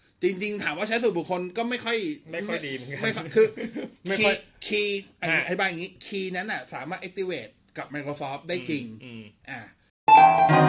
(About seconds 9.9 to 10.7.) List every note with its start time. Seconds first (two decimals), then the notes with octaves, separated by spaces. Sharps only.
10.08 A5
10.17 E2 G5
10.38 G5
10.49 D#3 F#3 C4 D#5